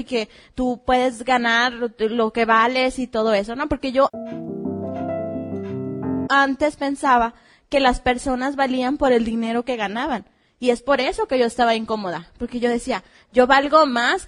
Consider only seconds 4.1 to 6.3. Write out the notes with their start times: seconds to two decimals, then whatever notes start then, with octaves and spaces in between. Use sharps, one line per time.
4.13 A#3 E5
4.32 E3
4.48 G3
4.65 G2
4.83 C4 E5
4.96 E3 F5
5.08 E5
5.18 A3
5.35 G2
5.52 G3
5.69 C3
5.86 D#3
6.03 F2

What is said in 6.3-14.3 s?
antes pensaba que las personas valían por el dinero que ganaban. Y es por eso que yo estaba incómoda, porque yo decía, yo valgo más